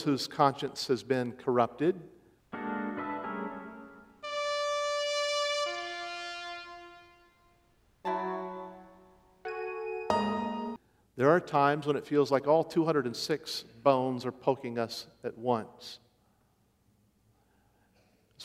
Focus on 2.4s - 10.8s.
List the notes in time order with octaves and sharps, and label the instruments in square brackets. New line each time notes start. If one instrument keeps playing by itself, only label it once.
[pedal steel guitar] G#3 A#3 D4 F#4 A4
D4 B4 E5 A5 E6
G3 A3 C#4 G#4 A#4
[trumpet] D5
F4
[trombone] F#3 [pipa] E4 F#4 A5
[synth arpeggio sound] F#4 G#5 D#7 [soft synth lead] A4
[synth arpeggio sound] G#3 A#3 [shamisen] D#5 [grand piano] A#5